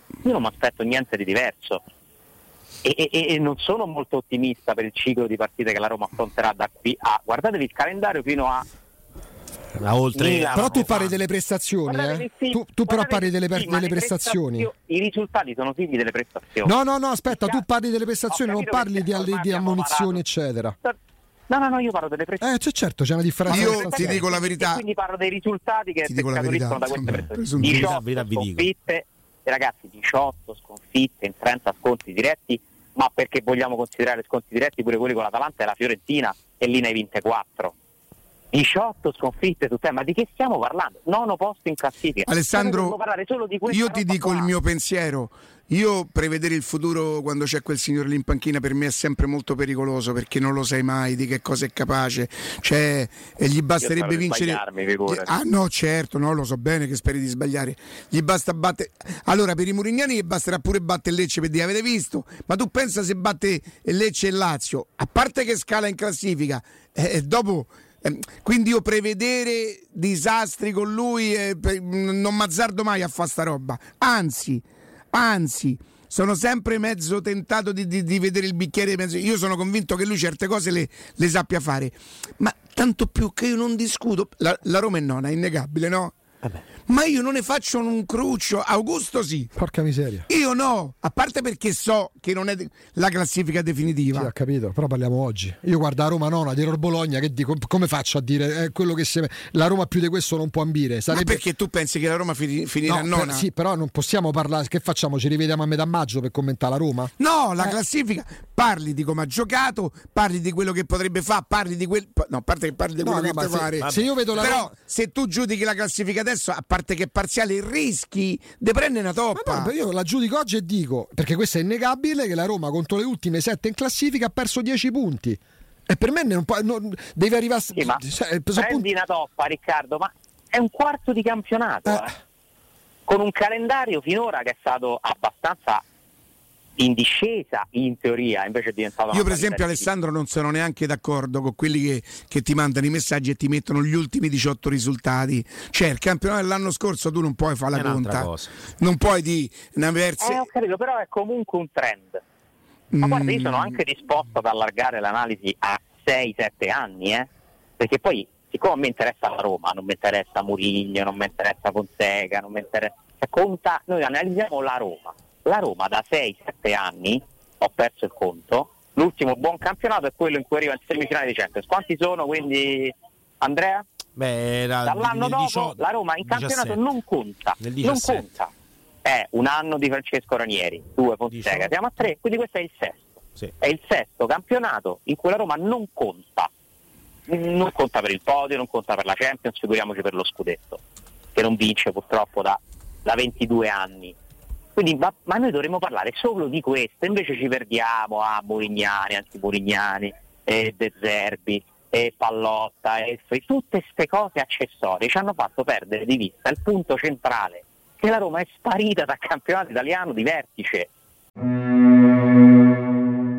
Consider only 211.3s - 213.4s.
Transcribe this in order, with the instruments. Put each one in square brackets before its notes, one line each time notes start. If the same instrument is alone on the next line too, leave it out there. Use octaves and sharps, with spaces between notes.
[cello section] B2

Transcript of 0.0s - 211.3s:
io non mi aspetto niente di diverso. E, e- e non sono molto ottimista per il ciclo di partite che la Roma affronterà da qui a guardatevi il calendario fino a Ma oltre... Milan. Però tu parli delle prestazioni, eh? sì, tu, tu però parli delle, per- sì, delle le prestazioni. prestazio- I risultati sono figli delle prestazioni. No, no, no, aspetta, tu parli delle prestazioni, non parli di, di ammonizioni, eccetera. No, no, no, io parlo delle prestazioni. Eh, c'è certo, c'è una differenza. Io ti dico la E verità. quindi parlo dei risultati che scaturiscono da queste prestazioni. presunti- 18 verità vi dico. sconfitte, e ragazzi, 18 sconfitte in 30 sconti diretti, ma perché vogliamo considerare sconti diretti pure quelli con l'Atalanta e la Fiorentina e lì ne hai vinte 4. 18 sconfitte su te, ma di che stiamo parlando? Nono posto in classifica. Alessandro, io ti dico qua. il mio pensiero. Io prevedere il futuro quando c'è quel signore lì in panchina per me è sempre molto pericoloso perché non lo sai mai di che cosa è capace. Cioè, e gli basterebbe vincere. Ah, no, certo, no, lo so bene che speri di sbagliare. Gli basta battere. Allora, per i Murignani gli basterà pure battere Lecce per dire avete visto? Ma tu pensa se batte Lecce e Lazio, a parte che scala in classifica, e e dopo. ehm, Quindi io prevedere disastri con lui eh, non mazzardo mai a fare sta roba. Anzi, anzi, sono sempre mezzo tentato di, di- di vedere il bicchiere mezzo. Io sono convinto che lui certe cose le, le sappia fare. Ma tanto più che io non discuto. La, la Roma è nona, è innegabile, no? Ma io non ne faccio un cruccio. Augusto sì. Porca miseria. Io no, a parte perché so che non è la classifica Sì, definitiva. ho capito, però parliamo oggi. Io guardo la Roma nona, di Bologna, che dico, come faccio a dire eh, quello che si... La Roma più di questo non può ambire. Ma Sarebbe... perché tu pensi che la Roma fi- finirà No, nona? per- sì, però non possiamo parlare. Che facciamo? Ci rivediamo a metà maggio per commentare la Roma? No, la Eh. classifica parli di come ha giocato, parli di quello che potrebbe fare, parli di quel. No, a parte che parli di quello no, che ma se- fare. se io vedo la Però Roma- se tu giudichi la classifica adesso, a parte che è parziale, rischi di prendere una Ma toppa. no, io la giudico oggi e dico, perché questo è innegabile, che la Roma contro le ultime sette in classifica ha perso 10 punti. E per me non può, non- deve arrivare... Sì, ma cioè, prendi punti- una toppa, Riccardo, ma è un quarto di campionato, Eh. eh. con un calendario finora che è stato abbastanza in discesa in teoria, invece è diventato una Io, per esempio, Alessandro, non sono neanche d'accordo con quelli che, che ti mandano i messaggi e ti mettono gli ultimi 18 risultati. Cioè, il campionato dell'anno scorso tu non puoi fare la conta, cosa. non puoi di una versi- Eh, ho capito, però è comunque un trend. Ma guarda, io sono anche disposto ad allargare l'analisi a 6-7 anni, eh? perché poi, siccome mi interessa la Roma, non mi interessa Murigno, non mi interessa Fonseca, non mi interessa... Cioè, conta, noi analizziamo la Roma. La Roma da 6-7 anni, ho perso il conto, l'ultimo buon campionato è quello in cui arriva in semifinale di Champions. Quanti sono quindi, Andrea? Beh, era Dall'anno nel dopo 18, la Roma in campionato 17. non conta. Non 17. conta. È un anno di Francesco Ranieri, due Fonseca, 18. siamo a tre, quindi questo è il sesto. Sì. È il sesto campionato in cui la Roma non conta. Non conta per il podio, non conta per la Champions, figuriamoci per lo scudetto, che non vince purtroppo da, da 22 anni. Quindi, ma, ma noi dovremmo parlare solo di questo, invece ci perdiamo a Murignani, anti-Murignani, e De Zerbi, e Pallotta, e F- tutte queste cose accessorie ci hanno fatto perdere di vista il punto centrale, che la Roma è sparita dal campionato italiano di vertice